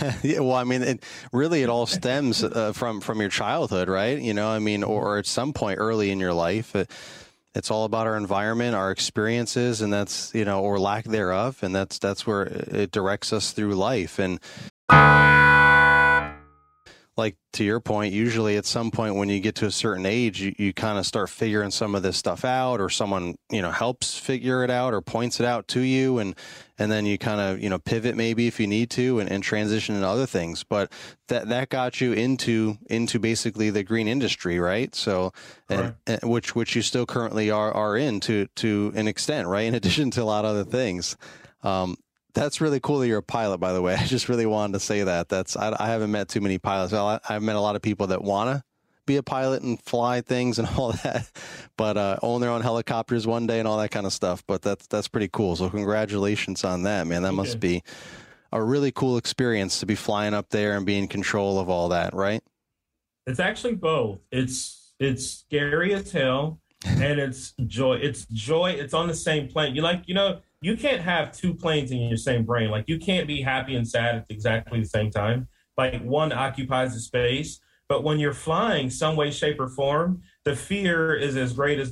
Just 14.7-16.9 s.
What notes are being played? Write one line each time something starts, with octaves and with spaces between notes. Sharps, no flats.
D2 B4 D#6